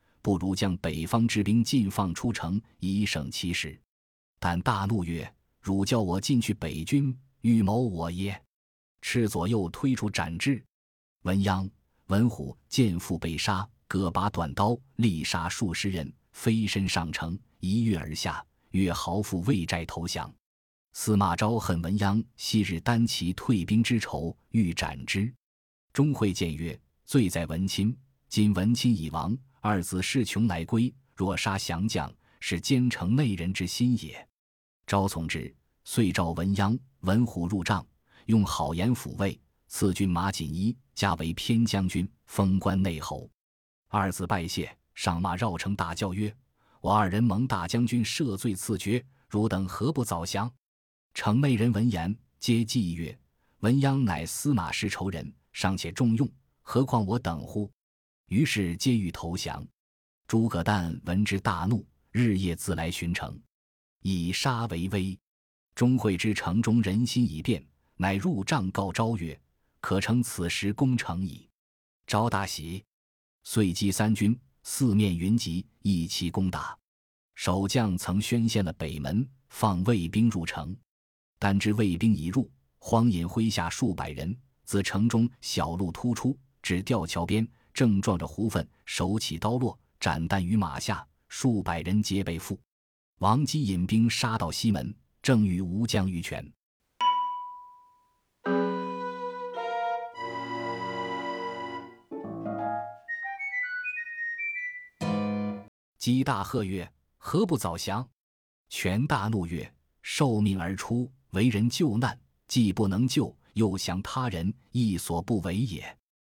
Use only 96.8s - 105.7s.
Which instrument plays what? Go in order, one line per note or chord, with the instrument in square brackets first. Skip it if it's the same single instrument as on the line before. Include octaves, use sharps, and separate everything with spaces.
[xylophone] B5
[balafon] F#3 C4 G#4 [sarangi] B4
[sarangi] A#4 [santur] B4 F5 A#5
[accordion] F#2 A#2 B5
[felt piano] C#4 A4
A1
A2 D#5 F5
D#5 F5 G#5
[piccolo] A#6
G5
C#7
B6
F#6
D#7
A#6
A#6
D7
B6
[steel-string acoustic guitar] G#2 F4 B4 D5